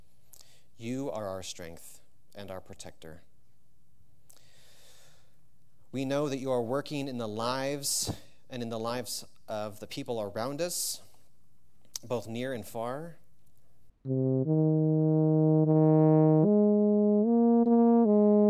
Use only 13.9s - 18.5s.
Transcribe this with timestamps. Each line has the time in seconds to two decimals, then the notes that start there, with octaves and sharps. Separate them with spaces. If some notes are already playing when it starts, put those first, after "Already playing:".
14.06 C3
14.46 D#3
15.66 D#3
16.45 G#3
17.26 A#3
17.66 A#3
18.06 G#3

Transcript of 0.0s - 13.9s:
You are our strength and our protector. We know that you are working in the lives and in the lives of the people around us, both near and far.